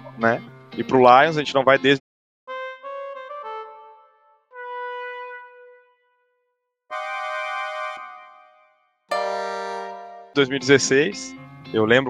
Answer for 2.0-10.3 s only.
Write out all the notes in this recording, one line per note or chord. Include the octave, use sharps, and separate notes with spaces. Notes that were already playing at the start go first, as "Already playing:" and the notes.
C5
C#5
C5
D5
A4
B4
D#5 F#5 G5 C6 D6
G3 A#4 D5 D#5 F5